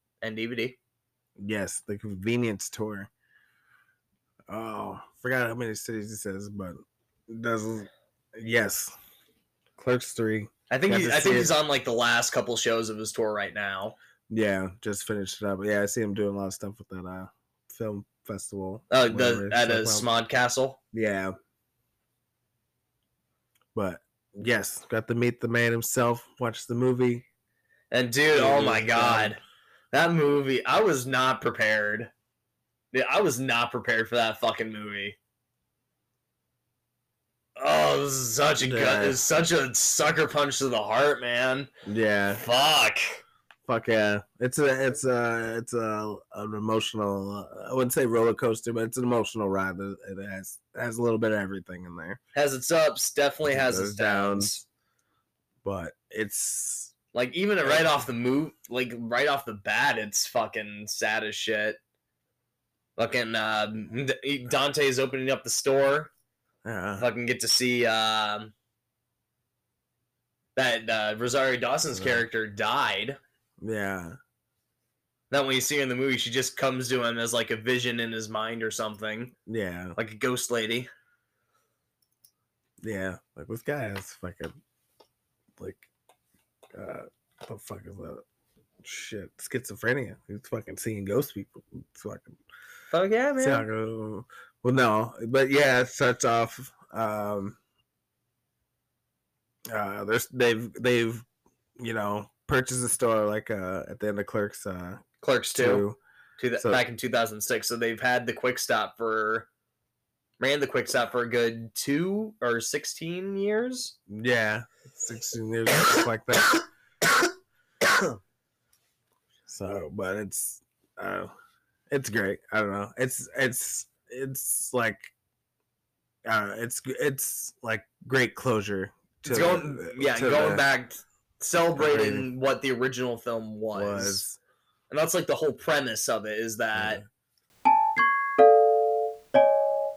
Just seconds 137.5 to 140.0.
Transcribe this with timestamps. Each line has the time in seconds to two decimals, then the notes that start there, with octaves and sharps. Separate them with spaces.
137.65 G#5 A5
137.97 C#6 G#6 C7
138.38 A4 D5 F5
139.34 C#5 D#5 G#5